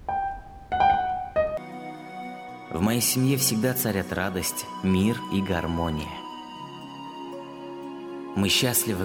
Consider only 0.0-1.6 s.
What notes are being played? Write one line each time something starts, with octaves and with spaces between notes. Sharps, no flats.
G5
F#5
G5
F#5
D#5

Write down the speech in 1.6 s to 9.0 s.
В моей семье всегда царят радость, мир и гармония. Мы счастливы